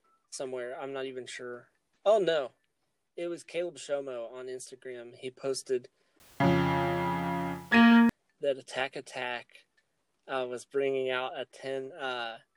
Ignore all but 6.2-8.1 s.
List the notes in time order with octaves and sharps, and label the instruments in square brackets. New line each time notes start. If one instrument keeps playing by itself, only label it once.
[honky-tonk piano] F2 C#3
[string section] A#3 [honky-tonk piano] G#6 A#6 D#7